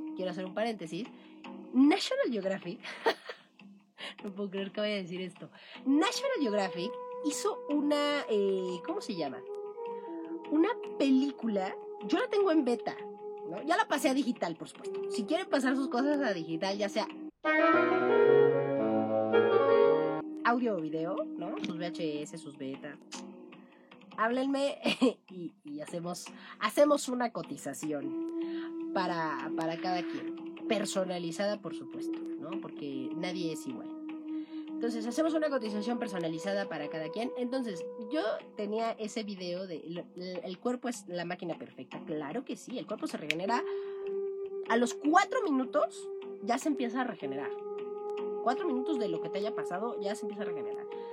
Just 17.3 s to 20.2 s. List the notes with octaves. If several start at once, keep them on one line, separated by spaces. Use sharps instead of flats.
D#4
E4
B2 D#4 F4
E4 F#4
B2
G#4 A#4
C#3
C#4
A2
A2
A#2 G#4 A#4
G4 A4
C#4
G#4 A#4
D#3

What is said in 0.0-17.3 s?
Quiero hacer un paréntesis. National Geographic, no puedo creer que vaya a decir esto. National Geographic hizo una, eh, ¿cómo se llama? Una película, yo la tengo en beta, ¿no? Ya la pasé a digital, por supuesto. Si quieren pasar sus cosas a digital, ya sea